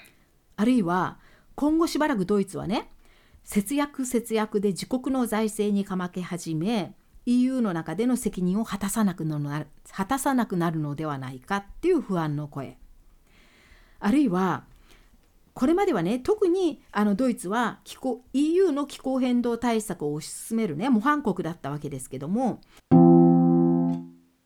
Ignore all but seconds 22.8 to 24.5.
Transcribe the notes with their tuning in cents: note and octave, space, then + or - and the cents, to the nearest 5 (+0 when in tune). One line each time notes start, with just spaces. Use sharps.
F3 -45 C4 -20 E4 +45